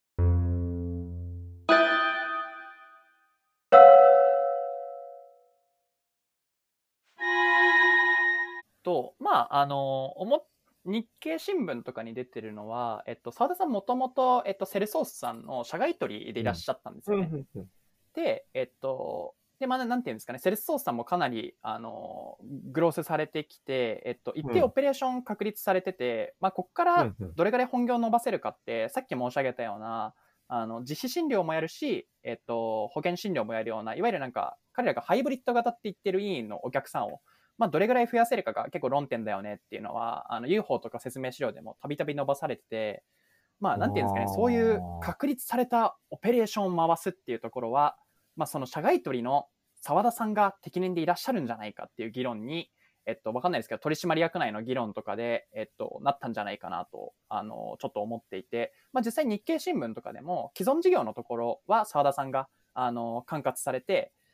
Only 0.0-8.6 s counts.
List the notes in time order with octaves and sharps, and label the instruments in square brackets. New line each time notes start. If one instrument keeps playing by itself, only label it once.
[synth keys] F2
[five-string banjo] E4 E5 [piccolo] G5 [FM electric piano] D#6 F#6 A6
[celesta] B4 C#5 F5 F#5 E6
[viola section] F4 G#5 B5 [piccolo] A#6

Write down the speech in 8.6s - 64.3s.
と、まあ、あの、おも、日経新聞とかに出てるのは、えっと、沢田さんもともと、えっと、セルソースさんの社外取りでいらっしゃったんですよね。で、えっと、で、まあ、なんていうんですかね、セルスソースさんもかなり、あの、グロースされてきて、えっと、一定うんオペレーション確立されてて、まあ、こっからどれぐらい本業を伸ばせるかって、さっき申し上げたような、あの、実施診療もやるし、えっと、保険診療もやるような、いわゆるなんか、彼らがハイブリッド型って言ってる委員のお客さんを、まあ、どれぐらい増やせるかが結構論点だよねっていうのは、あの、UFO とか説明資料でもたびたび伸ばされてて、まあ、なんていうんですかね、そういう確立されたオペレーションを回すっていうところは、まあ、その社外取りの沢田さんが適任でいらっしゃるんじゃないかっていう議論に、えっと、わかんないですけど、取締役内の議論とかで、えっと、なったんじゃないかなと、あの、ちょっと思っていて、まあ、実際日経新聞とかでも、既存事業のところは沢田さんが、あの、管轄されて、